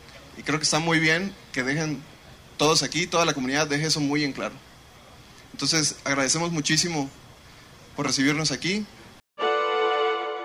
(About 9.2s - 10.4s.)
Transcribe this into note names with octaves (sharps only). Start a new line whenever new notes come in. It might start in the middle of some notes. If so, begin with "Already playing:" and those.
F4 A4 B4 D5 F#5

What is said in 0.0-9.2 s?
Y creo que está muy bien que dejen todos aquí, toda la comunidad, deje eso muy en claro. Entonces, agradecemos muchísimo por recibirnos aquí